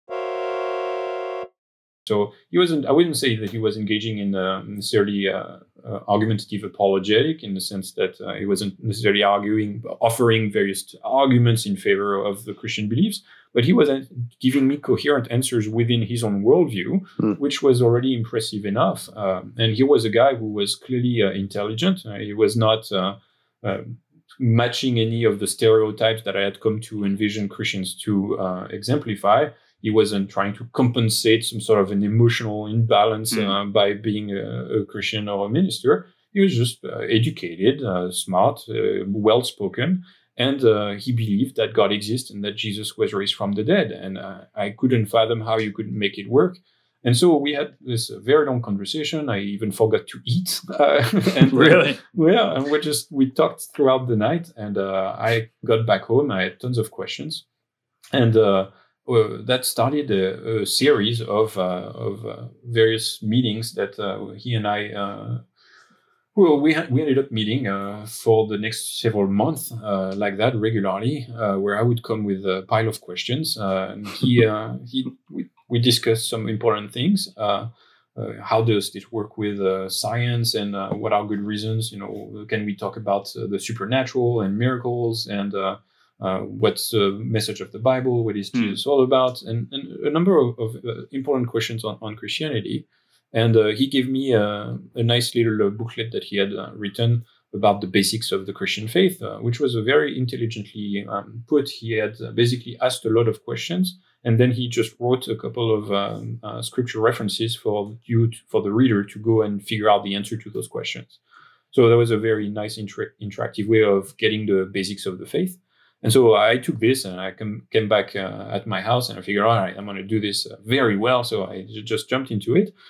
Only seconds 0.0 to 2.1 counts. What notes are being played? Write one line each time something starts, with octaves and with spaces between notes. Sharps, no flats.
F#4 A#4 C5 C#5 E5 F5